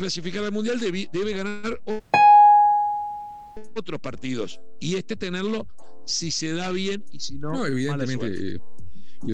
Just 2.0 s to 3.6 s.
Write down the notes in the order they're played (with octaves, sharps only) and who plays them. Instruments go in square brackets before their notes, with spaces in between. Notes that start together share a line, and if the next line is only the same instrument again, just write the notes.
[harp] G#5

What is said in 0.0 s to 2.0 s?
clasificar al Mundial, debe, ganar